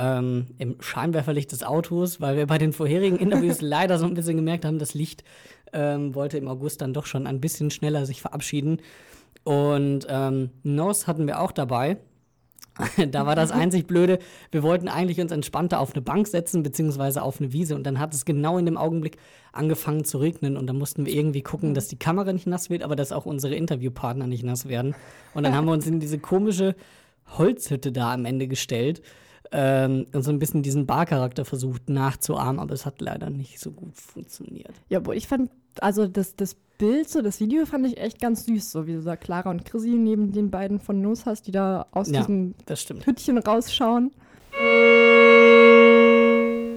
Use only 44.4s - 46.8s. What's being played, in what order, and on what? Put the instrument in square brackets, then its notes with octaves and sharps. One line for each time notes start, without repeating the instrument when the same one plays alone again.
[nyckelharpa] A#3 C#5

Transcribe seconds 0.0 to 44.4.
ähm, im Scheinwerferlicht des Autos, weil wir bei den vorherigen Interviews leider so ein bisschen gemerkt haben, das Licht ähm, wollte im August dann doch schon ein bisschen schneller sich verabschieden. Und ähm, Nos hatten wir auch dabei. da war das einzig Blöde. Wir wollten eigentlich uns entspannter auf eine Bank setzen, beziehungsweise auf eine Wiese. Und dann hat es genau in dem Augenblick angefangen zu regnen. Und dann mussten wir irgendwie gucken, dass die Kamera nicht nass wird, aber dass auch unsere Interviewpartner nicht nass werden. Und dann haben wir uns in diese komische Holzhütte da am Ende gestellt ähm, und so ein bisschen diesen Barcharakter versucht nachzuahmen, aber es hat leider nicht so gut funktioniert. Ja, aber ich fand, also das, das Bild, so das Video fand ich echt ganz süß, so wie du da Clara und Chrissy neben den beiden von Nose hast, die da aus Ja, diesem. Hüttchen rausschauen.